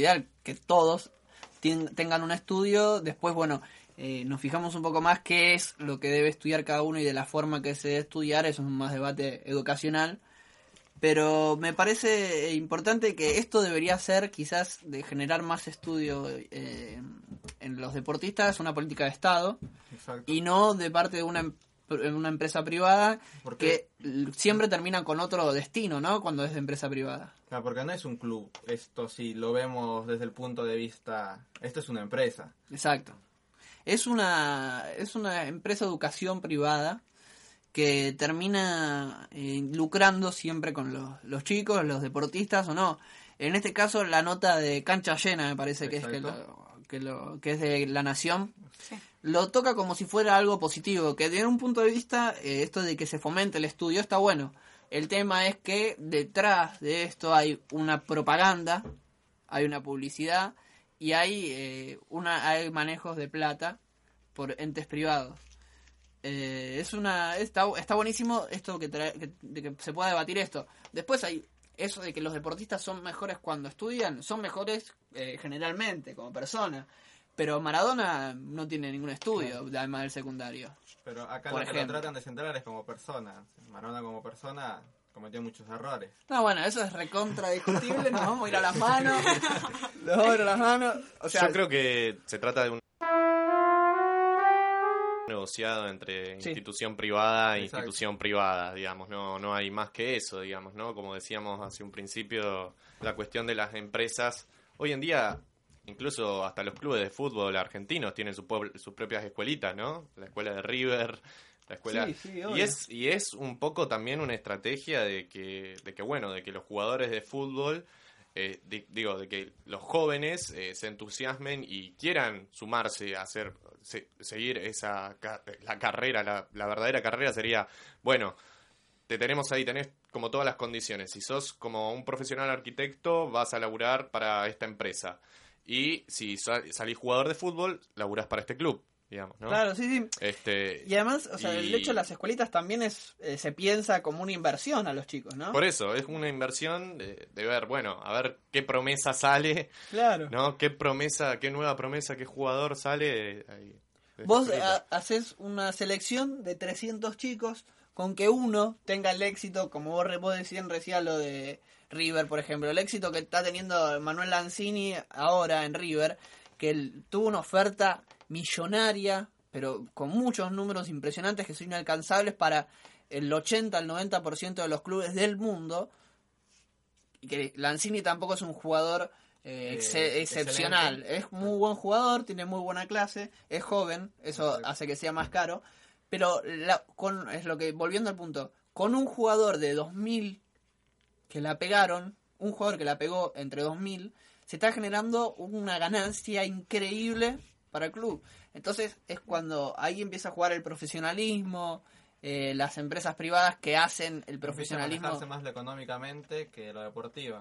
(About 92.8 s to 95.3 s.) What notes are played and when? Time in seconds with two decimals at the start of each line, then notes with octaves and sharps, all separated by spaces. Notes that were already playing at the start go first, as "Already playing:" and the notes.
93.02 E4
93.47 F4
93.92 F#4
94.37 G4
94.82 G#4